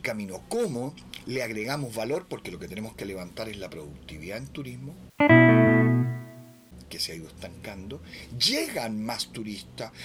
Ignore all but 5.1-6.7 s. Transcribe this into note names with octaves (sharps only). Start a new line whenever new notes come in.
D4
B2 E4
A3
B2